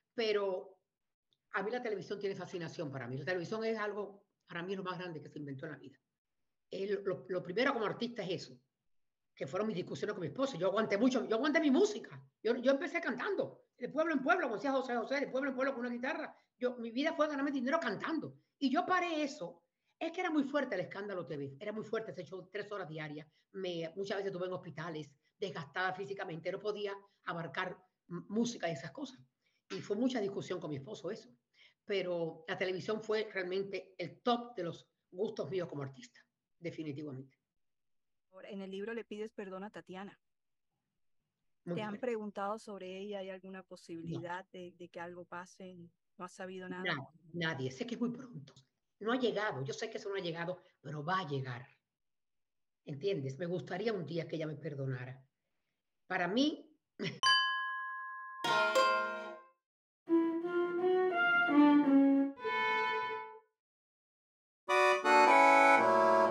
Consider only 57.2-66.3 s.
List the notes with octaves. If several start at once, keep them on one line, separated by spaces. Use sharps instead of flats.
C6 G#6
G#3 A#3 F4 A#4
C5
E4
F4
F#4
F5
D4
C#4
A4 B4
F#4 D5 B5 D6 D#6
A#3 D4 F#4 A4 D#6 F#6
C#4 E4 A4 B4 F#5 G5
A#2 F#3 A3 A#3 E4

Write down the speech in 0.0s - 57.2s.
pero a mí la televisión tiene fascinación para mí. La televisión es algo, para mí, lo más grande que se inventó en la vida. lo, primero como artista es eso, que fueron mis discusiones con mi esposo. Yo aguanté mucho, yo aguanté mi música. Yo, yo empecé cantando, de pueblo en pueblo, como decía José José, de pueblo en pueblo con una guitarra. Yo, mi vida fue ganarme dinero cantando. Y yo paré eso. Es que era muy fuerte el escándalo TV, era muy fuerte, se echó tres horas diarias. Me, muchas veces estuve en hospitales, desgastada físicamente, no podía abarcar música y esas cosas. Y fue mucha discusión con mi esposo eso. Pero la televisión fue realmente el top de los gustos míos como artista, definitivamente. En el libro le pides perdón a Tatiana. ¿Te han preguntado sobre ella? ¿Hay alguna posibilidad de, de, que algo pase? ¿No has sabido nada? Nadie, Sé que es muy pronto. No ha llegado. Yo sé que eso no ha llegado, pero va a llegar. ¿Entiendes? Me gustaría un día que ella me perdonara. Para mí,